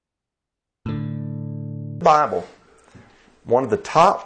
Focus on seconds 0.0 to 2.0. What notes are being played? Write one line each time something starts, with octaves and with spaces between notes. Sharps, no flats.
A2 D3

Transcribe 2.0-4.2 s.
Bible, one of the top